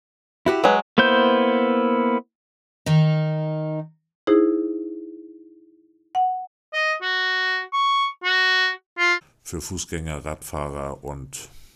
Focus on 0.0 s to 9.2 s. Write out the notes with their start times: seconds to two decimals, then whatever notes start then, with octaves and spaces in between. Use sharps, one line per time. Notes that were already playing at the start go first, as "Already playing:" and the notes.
0.46 E4 F#4 G4
0.64 F#3 G#3 B4
0.98 A#3 B3 E4 C5 G6
2.86 D#3 D#4
4.27 D#4 E4 G#4 C5
6.15 F#5
6.73 D#5
7.02 F#4
7.73 C#6
8.24 F#4
8.99 F4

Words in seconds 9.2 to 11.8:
für Fußgänger, Radfahrer und